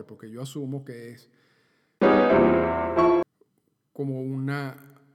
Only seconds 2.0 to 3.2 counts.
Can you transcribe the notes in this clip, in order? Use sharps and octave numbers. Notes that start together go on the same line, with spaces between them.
G3 B3 C#4 D#4 G#4
E2 A#2 G3 C4 E4
F3 E4 C#6